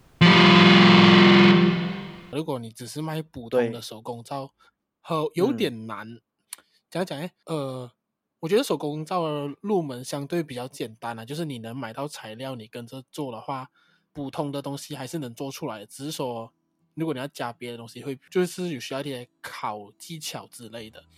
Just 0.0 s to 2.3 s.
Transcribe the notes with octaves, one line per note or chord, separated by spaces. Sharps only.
F3 G3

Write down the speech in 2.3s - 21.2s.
如果你只是卖普通的手工皂，和有点难。讲讲哎，呃，我觉得手工皂的入门相对比较简单啊，就是你能买到材料，你跟着做的话，普通的东西还是能做出来。只是说，如果你要加别的东西，会就是有需要一些烤技巧之类的。